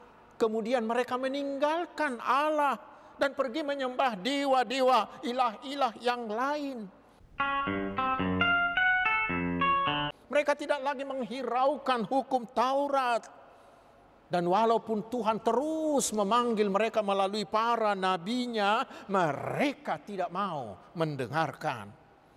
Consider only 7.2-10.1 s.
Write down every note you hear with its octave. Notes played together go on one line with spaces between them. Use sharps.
C#4
G2
C4
F#2
F5
F#5
A4
F2
C#5
D3